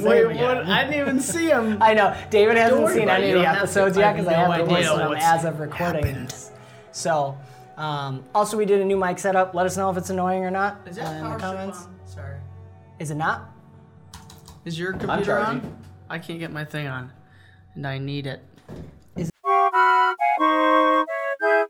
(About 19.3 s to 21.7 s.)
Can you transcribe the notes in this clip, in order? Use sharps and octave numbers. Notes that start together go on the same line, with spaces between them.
G4 F5 C#6
F#4 B5 E6 F6
F5 F#5 G#5
D#4 C5 C#6
C#5 E5
E4 G#4 E5 G6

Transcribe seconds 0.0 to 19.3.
same way. Wait, again. what? I didn't even see him. I know David hasn't worry seen any of the don't have to. episodes I yet have because I no haven't idea posted them as of recording. happened. So, um, also we did a new mic setup. Let us know if it's annoying or not Is that in the comments. Sorry. Is it not? Is your computer charging. on? I can't get my thing on, and I need it. Is